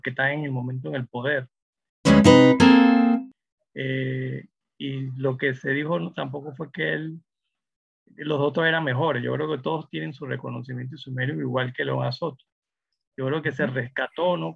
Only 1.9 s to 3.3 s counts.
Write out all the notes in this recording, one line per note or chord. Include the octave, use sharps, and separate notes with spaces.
D2 C#3 G3 G#3 C#4 B4
C3 D#4 B4
A#3 C4 G#4 A4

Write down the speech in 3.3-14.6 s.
Eh, y lo que se dijo tampoco fue que él, los otros eran mejores. Yo creo que todos tienen su reconocimiento y su mérito, igual que León Azoto. Yo creo que se rescató ¿no?